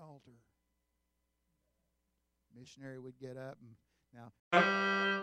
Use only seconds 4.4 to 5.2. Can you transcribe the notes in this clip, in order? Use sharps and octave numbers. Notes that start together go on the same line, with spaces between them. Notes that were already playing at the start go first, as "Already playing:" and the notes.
F3
G3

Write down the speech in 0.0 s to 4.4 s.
altar. Missionary would get up and now,